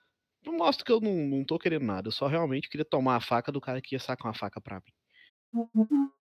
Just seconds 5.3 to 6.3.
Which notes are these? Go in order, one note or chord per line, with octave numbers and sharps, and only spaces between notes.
A#3
A3
D4
C#4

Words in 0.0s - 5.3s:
Não mostro que eu não, não tô querendo nada. Eu só realmente queria tomar a faca do cara que ia sacar uma faca pra mim.